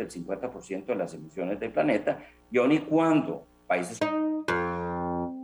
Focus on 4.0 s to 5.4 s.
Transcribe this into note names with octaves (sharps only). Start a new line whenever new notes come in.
D#4
F2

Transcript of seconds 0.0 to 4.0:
del 50% de las emisiones del planeta, y aun y cuando países